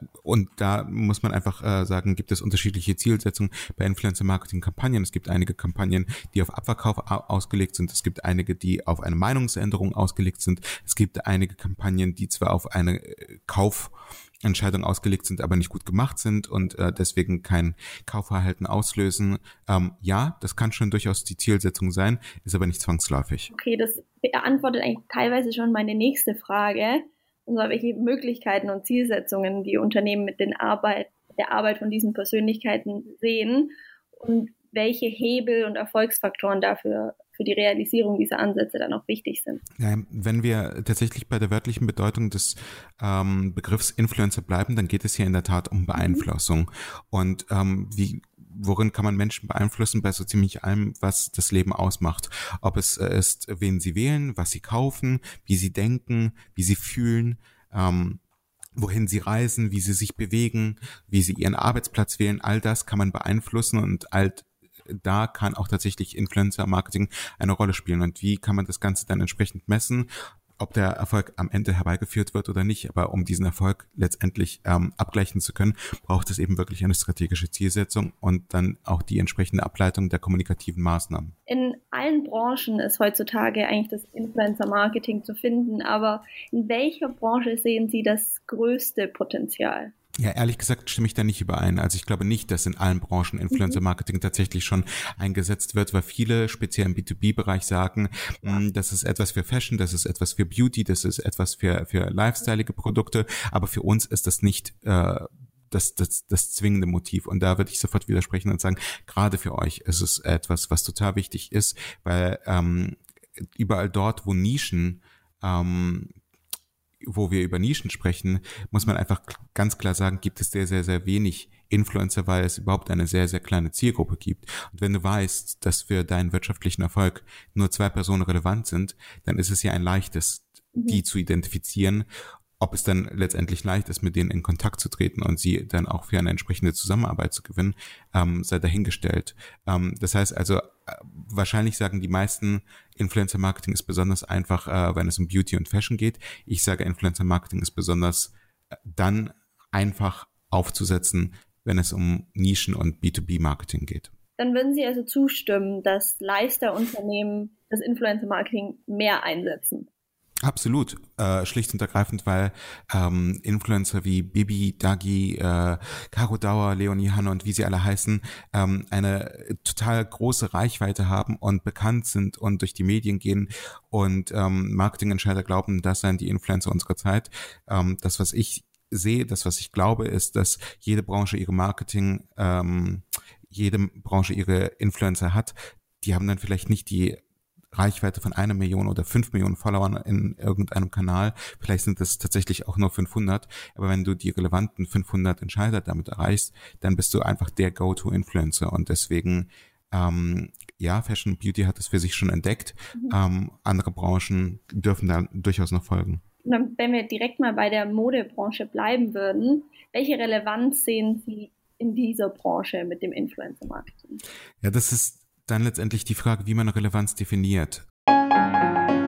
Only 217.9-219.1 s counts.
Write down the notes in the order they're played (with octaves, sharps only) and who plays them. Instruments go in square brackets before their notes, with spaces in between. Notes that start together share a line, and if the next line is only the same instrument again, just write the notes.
[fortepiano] C#4 [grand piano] G#5
[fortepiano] G2 [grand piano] G#5
[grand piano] G#5
[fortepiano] F3
[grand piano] G#5
[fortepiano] C#4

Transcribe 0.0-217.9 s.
und da muss man einfach äh, sagen, gibt es unterschiedliche Zielsetzungen bei Influencer-Marketing-Kampagnen. Es gibt einige Kampagnen, die auf Abverkauf ausgelegt sind. Es gibt einige, die auf eine Meinungsänderung ausgelegt sind. Es gibt einige Kampagnen, die zwar auf eine äh, Kauf Entscheidungen ausgelegt sind, aber nicht gut gemacht sind und äh, deswegen kein Kaufverhalten auslösen. Ähm, ja, das kann schon durchaus die Zielsetzung sein, ist aber nicht zwangsläufig. Okay, das beantwortet eigentlich teilweise schon meine nächste Frage und zwar welche Möglichkeiten und Zielsetzungen die Unternehmen mit den Arbeit, der Arbeit von diesen Persönlichkeiten sehen und welche Hebel und Erfolgsfaktoren dafür für die Realisierung dieser Ansätze dann auch wichtig sind. Wenn wir tatsächlich bei der wörtlichen Bedeutung des ähm, Begriffs Influencer bleiben, dann geht es hier in der Tat um Beeinflussung. Mhm. Und ähm, wie worin kann man Menschen beeinflussen? Bei so ziemlich allem, was das Leben ausmacht. Ob es äh, ist, wen sie wählen, was sie kaufen, wie sie denken, wie sie fühlen, ähm, wohin sie reisen, wie sie sich bewegen, wie sie ihren Arbeitsplatz wählen, all das kann man beeinflussen und all da kann auch tatsächlich Influencer-Marketing eine Rolle spielen. Und wie kann man das Ganze dann entsprechend messen? ob der Erfolg am Ende herbeigeführt wird oder nicht. Aber um diesen Erfolg letztendlich ähm, abgleichen zu können, braucht es eben wirklich eine strategische Zielsetzung und dann auch die entsprechende Ableitung der kommunikativen Maßnahmen. In allen Branchen ist heutzutage eigentlich das Influencer-Marketing zu finden. Aber in welcher Branche sehen Sie das größte Potenzial? Ja, ehrlich gesagt stimme ich da nicht überein. Also ich glaube nicht, dass in allen Branchen Influencer Marketing tatsächlich schon eingesetzt wird, weil viele speziell im B2B-Bereich sagen, mh, hm, das ist etwas für Fashion, das ist etwas für Beauty, das ist etwas für, für lifestyleige Produkte, aber für uns ist das nicht äh, das, das, das zwingende Motiv. Und da würde ich sofort widersprechen und sagen, gerade für euch ist es etwas, was total wichtig ist, weil ähm, überall dort, wo Nischen ähm, wo wir über Nischen sprechen, muss man einfach ganz klar sagen, gibt es sehr, sehr, sehr wenig Influencer, weil es überhaupt eine sehr, sehr kleine Zielgruppe gibt. Und wenn du weißt, dass für deinen wirtschaftlichen Erfolg nur zwei Personen relevant sind, dann ist es ja ein leichtes, mhm. die zu identifizieren ob es dann letztendlich leicht ist, mit denen in Kontakt zu treten und sie dann auch für eine entsprechende Zusammenarbeit zu gewinnen, ähm, sei dahingestellt. Ähm, das heißt also, äh, wahrscheinlich sagen die meisten, Influencer-Marketing ist besonders einfach, äh, wenn es um Beauty und Fashion geht. Ich sage, Influencer-Marketing ist besonders äh, dann einfach aufzusetzen, wenn es um Nischen- und B2B-Marketing geht. Dann würden Sie also zustimmen, dass Leister-Unternehmen das Influencer-Marketing mehr einsetzen? Absolut, äh, schlicht und ergreifend, weil ähm, Influencer wie Bibi, Dagi, äh, Caro Dauer, Leonie Hanne und wie sie alle heißen, ähm, eine total große Reichweite haben und bekannt sind und durch die Medien gehen und ähm, Marketingentscheider glauben, das seien die Influencer unserer Zeit. Ähm, das, was ich sehe, das, was ich glaube, ist, dass jede Branche ihre Marketing, ähm, jede Branche ihre Influencer hat. Die haben dann vielleicht nicht die Reichweite von einer Million oder fünf Millionen Followern in irgendeinem Kanal. Vielleicht sind es tatsächlich auch nur 500. Aber wenn du die relevanten 500 Entscheider damit erreichst, dann bist du einfach der Go-To-Influencer. Und deswegen, ähm, ja, Fashion Beauty hat es für sich schon entdeckt. Mhm. Ähm, andere Branchen dürfen da durchaus noch folgen. Wenn wir direkt mal bei der Modebranche bleiben würden, welche Relevanz sehen Sie in dieser Branche mit dem Influencer-Marketing? Ja, das ist dann letztendlich die Frage, wie man Relevanz definiert.